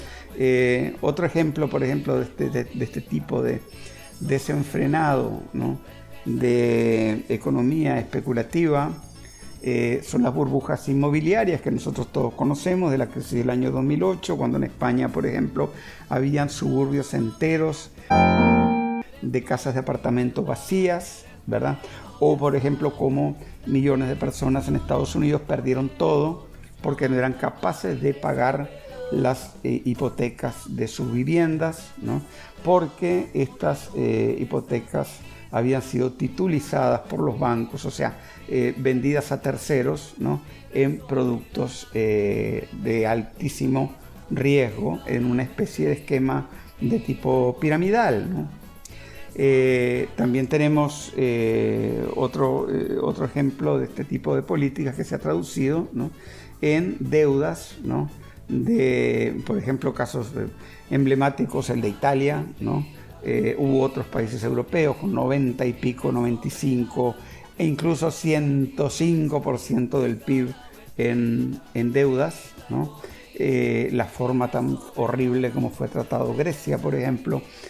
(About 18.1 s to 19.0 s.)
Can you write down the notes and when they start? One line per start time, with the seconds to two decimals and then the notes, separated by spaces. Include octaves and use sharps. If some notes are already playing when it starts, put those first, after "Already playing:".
Already playing: F1 G5
18.37 A#3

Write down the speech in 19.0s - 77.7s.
de casas de apartamentos vacías, ¿verdad? O, por ejemplo, como millones de personas en Estados Unidos perdieron todo porque no eran capaces de pagar las eh, hipotecas de sus viviendas, ¿no? porque estas eh, hipotecas habían sido titulizadas por los bancos, o sea, eh, vendidas a terceros ¿no? en productos eh, de altísimo riesgo, en una especie de esquema de tipo piramidal. Eh, también tenemos otro, otro ejemplo de este tipo de políticas que se ha traducido en deudas, ¿no? de, por ejemplo, casos emblemáticos, el de Italia, ¿no? Eh, hubo otros países europeos con 90 y pico, 95 e incluso 105% del PIB en, deudas, eh, la forma tan horrible como fue tratado Grecia, por ejemplo,